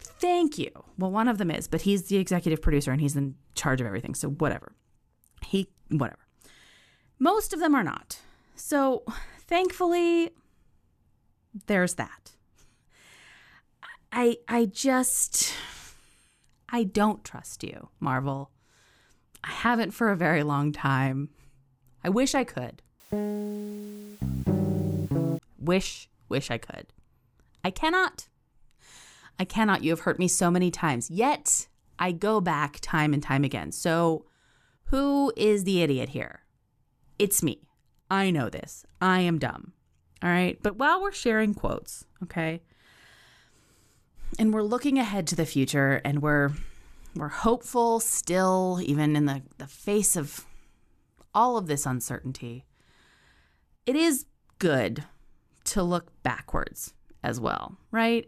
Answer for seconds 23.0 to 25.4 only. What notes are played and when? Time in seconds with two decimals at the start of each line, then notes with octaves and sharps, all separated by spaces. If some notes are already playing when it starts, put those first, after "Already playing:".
23.12 G#3
24.22 C2
24.46 G2 D#3 F#3 G3
25.11 C#3 E3